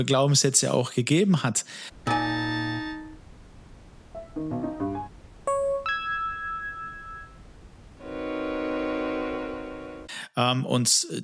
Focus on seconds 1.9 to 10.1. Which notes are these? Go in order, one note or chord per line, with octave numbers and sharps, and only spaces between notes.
A#2 D#4 G#5 A5
E5
D#3
B1
D#4
G2
G#5
C#5
E6 G#6
C4 D#4 F#4 A#4 B4 C#5